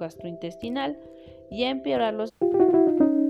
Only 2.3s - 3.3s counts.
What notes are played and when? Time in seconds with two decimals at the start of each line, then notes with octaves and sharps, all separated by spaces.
2.42 F4 G4
2.54 G4
2.60 E4 F#4
2.68 F4
2.73 E4 F#4
2.87 D#4 F4
3.00 C#4 D#4